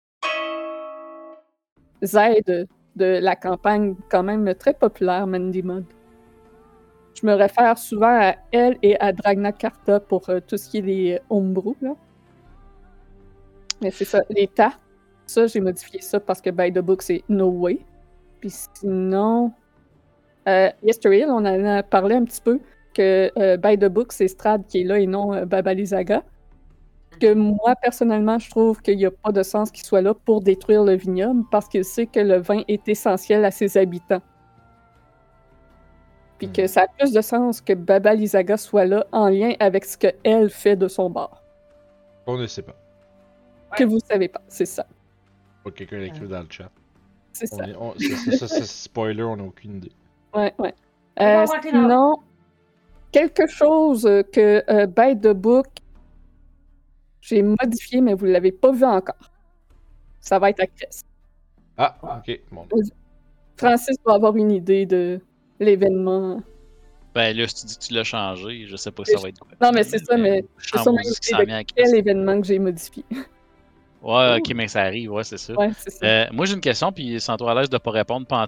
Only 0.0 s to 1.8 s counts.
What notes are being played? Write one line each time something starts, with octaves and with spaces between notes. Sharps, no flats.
C#4 E4 D#5 C#6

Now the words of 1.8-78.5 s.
aides de la campagne quand même très populaire, Mindy Mod. Je me réfère souvent à elle et à Dragna Carta pour euh, tout ce qui est les homebrew. Là. Mais c'est ça, les tartes, ça j'ai modifié ça parce que by the book c'est no way. Puis sinon, euh, Yesterday, on en a parlé un petit peu que euh, By the Book, c'est Strad qui est là et non euh, Babalizaga. Que moi, personnellement, je trouve qu'il n'y a pas de sens qu'il soit là pour détruire le vignoble parce qu'il sait que le vin est essentiel à ses habitants. Puis que ça a plus de sens que Babalizaga soit là en lien avec ce qu'elle fait de son bar. On ne sait pas. Que vous savez pas, c'est ça. Que quelqu'un l'écrive dans le chat. C'est ça. est- on- c'est- c'est- ça, c'est spoiler, on n'a aucune idée. Ouais, ouais. Euh, sinon, quelque chose que euh, By the Book, j'ai modifié, mais vous ne l'avez pas vu encore. Ça va être à Chris. Ah, ok. Bon. Francis va avoir une idée de l'événement. Ben là, si tu dis que tu l'as changé, je sais pas si ça va être quoi. Non, mais c'est ça, mais je c'est sûrement une idée Quel événement que j'ai modifié? Ouais, ok, mais ça arrive, ouais, c'est ça. ouais, c'est ça. Euh, moi, j'ai une question, puis sans toi à l'aise de pas répondre pas en